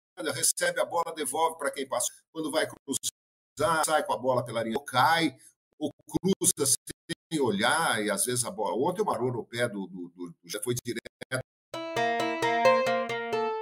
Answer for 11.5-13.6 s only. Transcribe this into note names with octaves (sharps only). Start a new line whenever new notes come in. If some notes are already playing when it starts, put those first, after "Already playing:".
E4
A#3
E4
A#3
C5
A#3
A#3
A4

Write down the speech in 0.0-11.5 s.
recebe a bola, devolve para quem passou. Quando vai cruzar, sai com a bola pela linha, cai, ou cruza sem olhar, e às vezes a bola. Ontem o marou no pé do, do, do já foi direto,